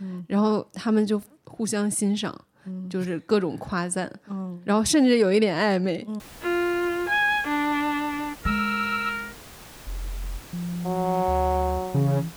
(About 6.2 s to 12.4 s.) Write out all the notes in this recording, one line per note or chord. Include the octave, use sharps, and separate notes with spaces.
F4
G#5
D4
G#3 A#4 E6
F1
F3
F#3
D2
C#3 E3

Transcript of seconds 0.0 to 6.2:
然后他们就互相欣赏。就是各种夸赞，嗯然后甚至有一点暧昧，